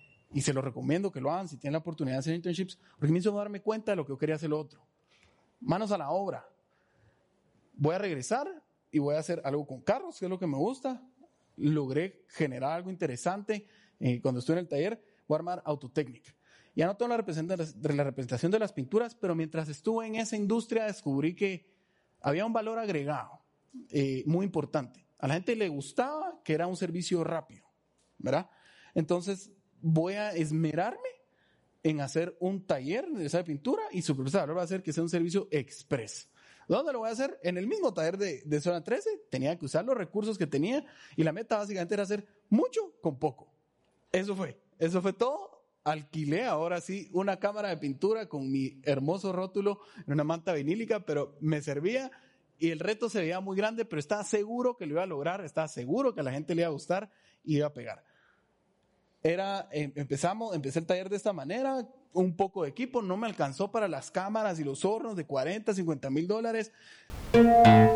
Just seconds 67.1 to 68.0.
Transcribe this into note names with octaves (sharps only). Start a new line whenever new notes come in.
A#3
A2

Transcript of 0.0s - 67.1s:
y se lo recomiendo que lo hagan si tienen la oportunidad de hacer internships, porque me hizo darme cuenta de lo que yo quería hacer lo otro. Manos a la obra. Voy a regresar y voy a hacer algo con carros, que es lo que me gusta. Logré generar algo interesante. Eh, cuando estuve en el taller, voy a armar Autotechnic. Ya no tengo la representación de las pinturas, pero mientras estuve en esa industria descubrí que había un valor agregado eh, muy importante. A la gente le gustaba que era un servicio rápido, ¿verdad? Entonces voy a esmerarme en hacer un taller de esa pintura y su valor va a ser que sea un servicio express. ¿Dónde lo voy a hacer? En el mismo taller de, de zona 13. Tenía que usar los recursos que tenía y la meta básicamente era hacer mucho con poco. Eso fue. Eso fue todo alquilé ahora sí una cámara de pintura con mi hermoso rótulo en una manta vinílica, pero me servía y el reto se veía muy grande, pero estaba seguro que lo iba a lograr, estaba seguro que a la gente le iba a gustar y iba a pegar. Era, em, empezamos, empecé el taller de esta manera, un poco de equipo, no me alcanzó para las cámaras y los hornos de 40, 50 mil dólares,